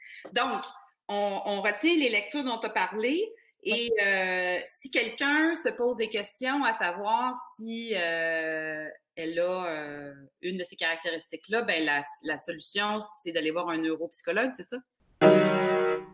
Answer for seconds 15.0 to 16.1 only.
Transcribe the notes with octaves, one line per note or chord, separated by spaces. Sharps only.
D#3 F#3 G3 D#4